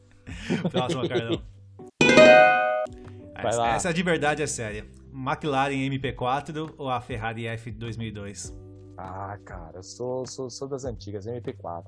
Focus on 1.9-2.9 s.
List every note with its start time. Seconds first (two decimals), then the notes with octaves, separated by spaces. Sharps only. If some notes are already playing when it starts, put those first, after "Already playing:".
2.01 B4
2.09 C5
2.17 D#5
2.25 F#5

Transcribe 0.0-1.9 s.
Próximo, Carlão.